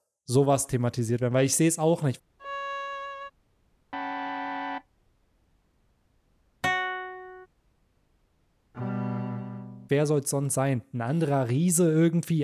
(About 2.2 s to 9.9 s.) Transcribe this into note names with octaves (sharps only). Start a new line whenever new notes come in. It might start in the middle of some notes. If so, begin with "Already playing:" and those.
C#5
C#4 F#5 G5 A5 B5
F#4
B2 G3